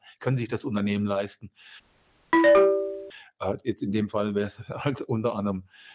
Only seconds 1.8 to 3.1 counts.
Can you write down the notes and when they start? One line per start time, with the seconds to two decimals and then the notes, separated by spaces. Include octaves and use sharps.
2.33 E4
2.44 D5
2.55 G4